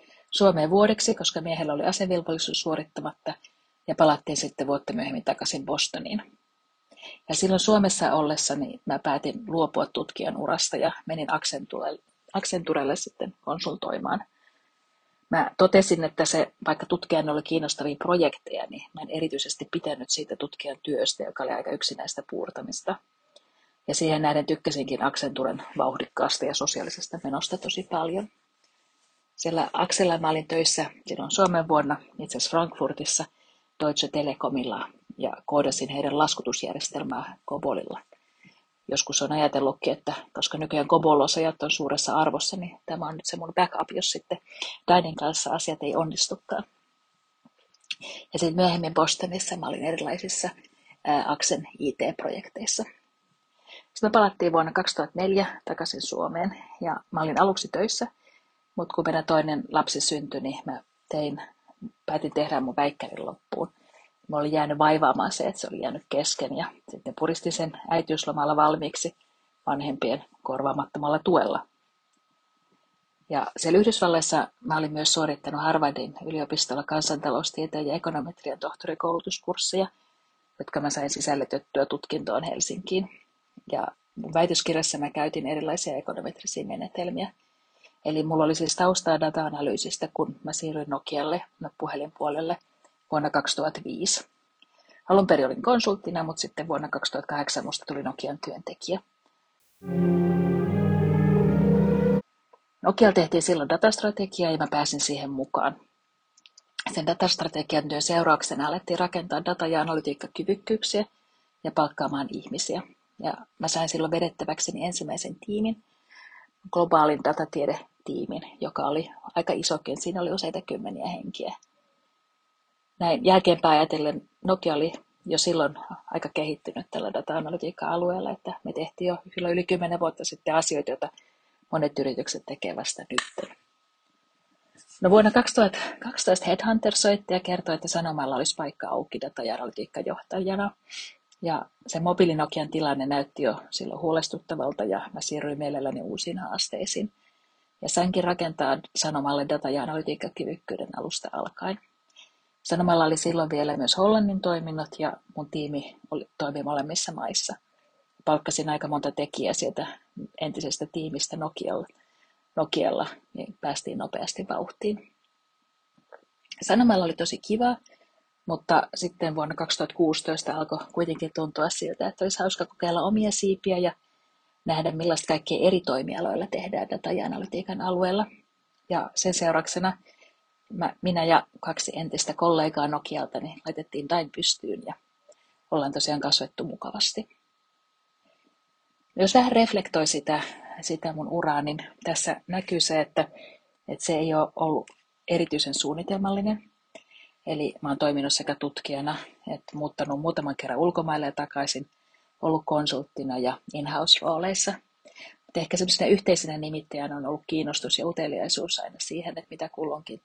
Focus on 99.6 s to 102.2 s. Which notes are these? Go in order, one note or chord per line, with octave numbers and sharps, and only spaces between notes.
F#2 C#3 F3 G4
G2 D#3 G3 G#4
A4
D#2 C#3 E3 G3 A#4
B4